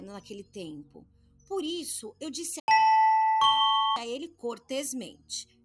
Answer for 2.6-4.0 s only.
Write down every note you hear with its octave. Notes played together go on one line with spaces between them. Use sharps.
A5 B6
C#6 G7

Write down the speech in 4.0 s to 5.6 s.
a ele cortesmente: